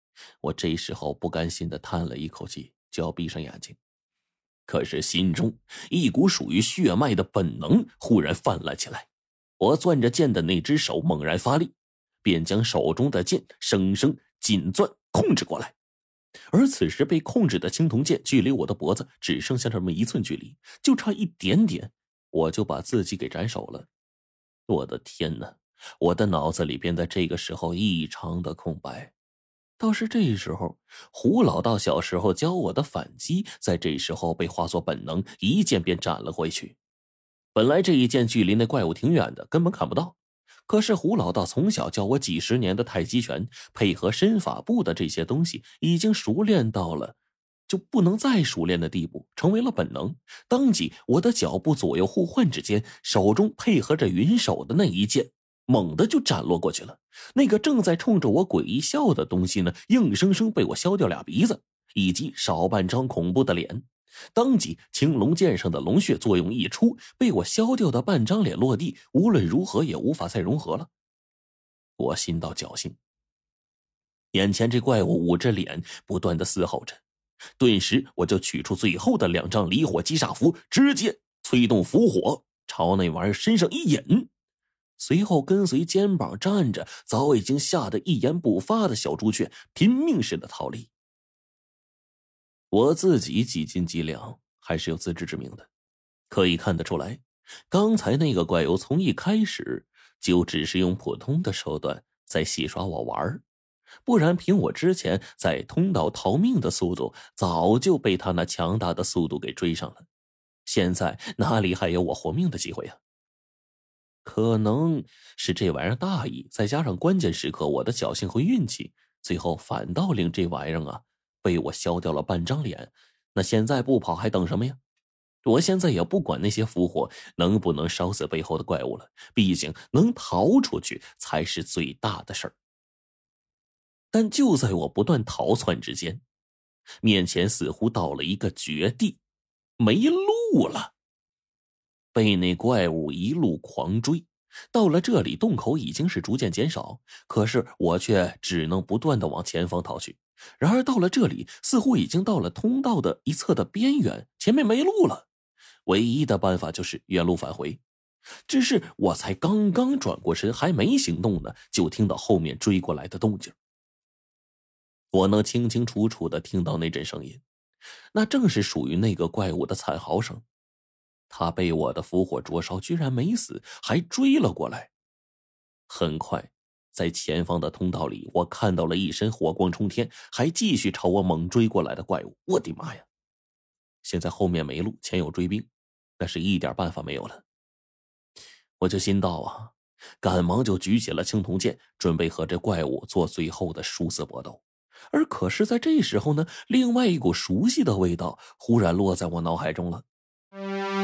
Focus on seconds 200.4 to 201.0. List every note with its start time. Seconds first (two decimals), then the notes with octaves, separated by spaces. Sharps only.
200.51 G3